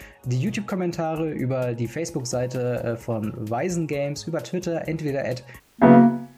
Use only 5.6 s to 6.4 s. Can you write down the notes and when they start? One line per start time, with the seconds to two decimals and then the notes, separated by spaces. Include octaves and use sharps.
5.81 C#3 F#3 A#3 B3 E4